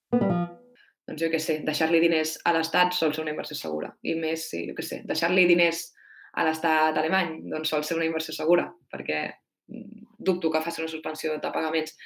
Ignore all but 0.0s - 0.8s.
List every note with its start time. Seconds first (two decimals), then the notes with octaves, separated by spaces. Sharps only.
0.13 B3
0.21 G3
0.30 F3